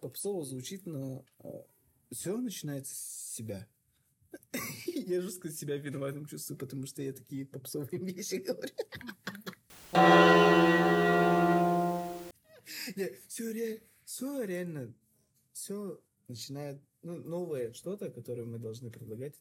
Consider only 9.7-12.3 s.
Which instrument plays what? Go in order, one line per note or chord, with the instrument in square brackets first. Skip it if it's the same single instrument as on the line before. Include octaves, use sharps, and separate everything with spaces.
[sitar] E2 [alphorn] F3